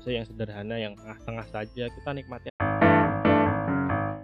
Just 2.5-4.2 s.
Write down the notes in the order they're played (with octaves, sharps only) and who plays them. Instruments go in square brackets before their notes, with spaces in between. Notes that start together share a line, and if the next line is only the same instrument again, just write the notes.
[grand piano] G#1
G2 E3 A3 D4
G#1
G2 E3 A3 D4
G#1
F#2 C#3
G#1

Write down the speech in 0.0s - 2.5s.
bisa yang sederhana yang tengah-tengah saja kita nikmati